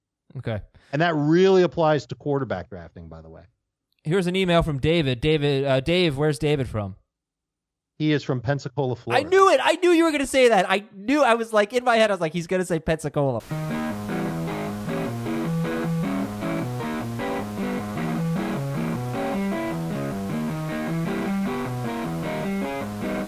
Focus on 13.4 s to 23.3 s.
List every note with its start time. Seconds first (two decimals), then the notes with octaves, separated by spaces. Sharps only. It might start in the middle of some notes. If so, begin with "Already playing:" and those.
13.51 D#3
13.70 A#3 D#4 A#4
13.90 G#2
14.08 E3 G3 B3
14.29 E2
14.47 D#3 G#3 D#4 G#4
14.67 G#2
14.87 E3 A#3 C#4 G4
15.06 A#2
15.26 A#3 E4 G#4
15.44 E3
15.64 A#3 E4 G#4 B4
15.84 E3
16.03 G3 C#4
16.23 G#2
16.41 E3 G#3 C#4 E4
16.60 B2
16.80 A#3 D#4 A#4
17.00 A#2
17.19 A#3 C#4 G4 B4
17.38 G#2
17.58 G3
17.63 B3
17.78 G#2
17.97 E3 A#3 D#4 G4
18.16 E3
18.36 G3 A#3 E4 G#4
18.55 C#3
18.74 E3 A#3
18.94 B2
19.14 A#3 C#4 G4
19.33 G3
19.52 A#3 E4
19.71 E2
19.91 C#3 G#3
20.10 G2
20.30 D#3 A#3
20.49 D#3
20.69 A#3 D#4
20.87 E3
21.06 G3 A#3 E4 G4
21.26 G3
21.45 B3 G4 B4
21.65 B2
21.84 A#3 E4 A#4
22.04 E2
22.23 D#3 G3 A#3 D#4
22.43 G3
22.62 C#4 G#4
22.81 G#2
23.01 G3 B3 D#4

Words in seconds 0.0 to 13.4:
Okay. And that really applies to quarterback drafting, by the way. Here's an email from David. David, uh, Dave, where's David from? He is from Pensacola, Florida. I knew it. I knew you were going to say that. I knew. I was like in my head. I was like, he's going to say Pensacola.